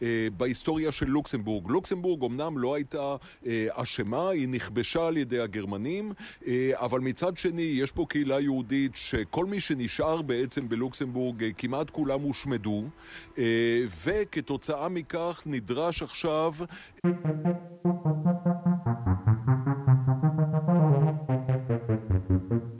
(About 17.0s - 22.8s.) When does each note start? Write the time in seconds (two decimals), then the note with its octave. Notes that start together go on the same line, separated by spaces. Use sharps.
17.04 F3
17.24 D#3
17.45 F3
17.85 F3
18.05 D#3
18.25 F3
18.45 F3
18.66 F3
18.86 A#2
19.06 F#2
19.27 A2
19.47 C3
19.66 C#3
19.87 C3
20.07 C3
20.23 D#3
20.38 D#3
20.53 D#3
20.68 F3
20.79 D#3
20.90 C#3
21.01 D#3
21.29 C3
21.48 C3
21.69 A#2
21.89 A2
22.10 F#2
22.30 F#2
22.51 A#2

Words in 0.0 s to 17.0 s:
בהיסטוריה של לוקסמבורג. לוקסמבורג אמנם לא הייתה אשמה, היא נכבשה על ידי הגרמנים, אבל מצד שני יש פה קהילה יהודית שכל מי שנשאר בעצם בלוקסמבורג כמעט כולם הושמדו וכתוצאה מכך נדרש עכשיו